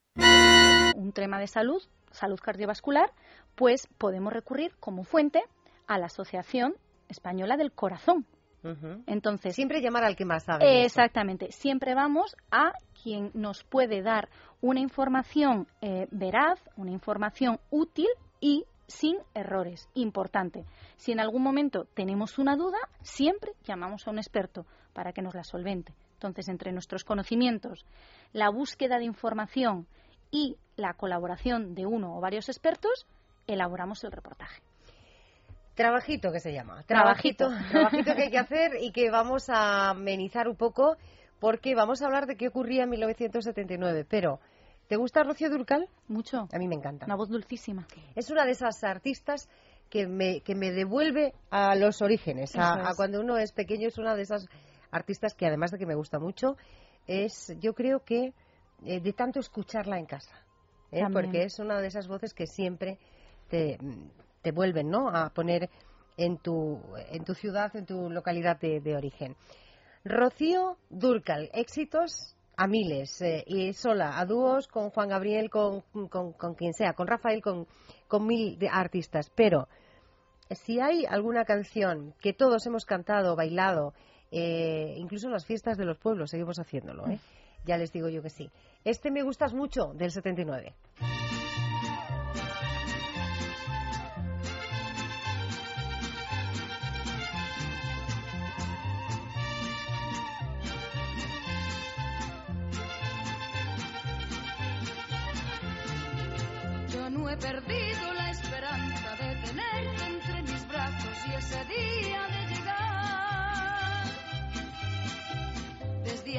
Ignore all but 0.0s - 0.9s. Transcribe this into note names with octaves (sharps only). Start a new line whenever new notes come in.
D#2 F4 B5 F#6 A#6